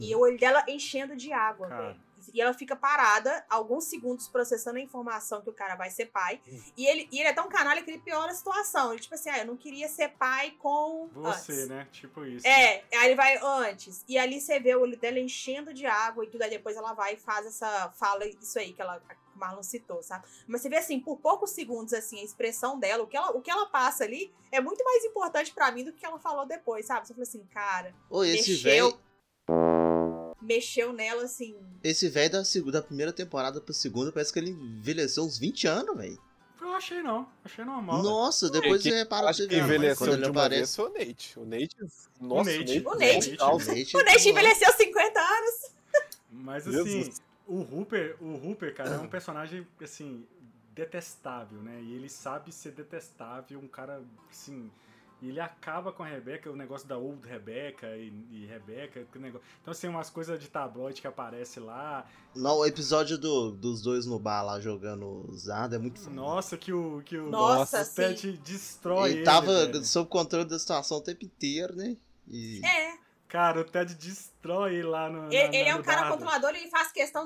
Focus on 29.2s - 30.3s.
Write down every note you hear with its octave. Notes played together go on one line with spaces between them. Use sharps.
E2